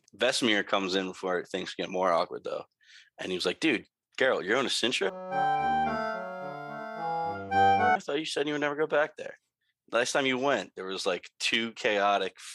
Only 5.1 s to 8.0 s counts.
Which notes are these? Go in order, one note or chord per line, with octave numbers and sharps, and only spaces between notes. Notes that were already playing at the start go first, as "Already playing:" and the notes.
Already playing: F#3
D3 G5
D#2 G5
A3 F5
F#3
D3
A3
E3
G2
G2 G5
A3 F#5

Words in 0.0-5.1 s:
Vesemir comes in before things get more awkward, though. And he was like, dude, Geralt, you're on a Cintra?